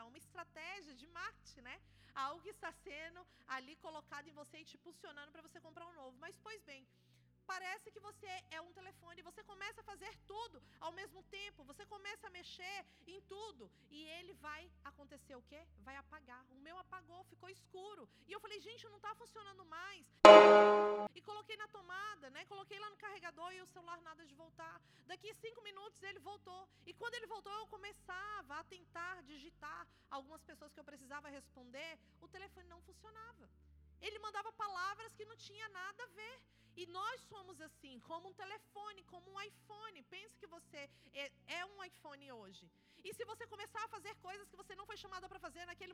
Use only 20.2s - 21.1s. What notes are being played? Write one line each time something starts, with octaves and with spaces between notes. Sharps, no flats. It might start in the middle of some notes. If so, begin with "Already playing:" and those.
G#3